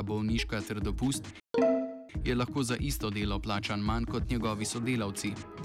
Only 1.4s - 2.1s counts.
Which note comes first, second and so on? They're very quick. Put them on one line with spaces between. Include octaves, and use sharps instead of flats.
A#4 C4 E5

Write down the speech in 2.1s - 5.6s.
je lahko za isto delo plačan manj kot njegovi sodelavci.